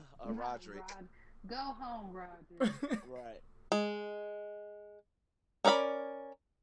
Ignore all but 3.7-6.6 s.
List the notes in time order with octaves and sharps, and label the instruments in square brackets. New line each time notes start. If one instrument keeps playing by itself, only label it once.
[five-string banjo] G#3
C#4 A#4 D5 E5 B5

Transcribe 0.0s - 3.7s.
uh, Roderick. Rod. Go home, Roger. Right.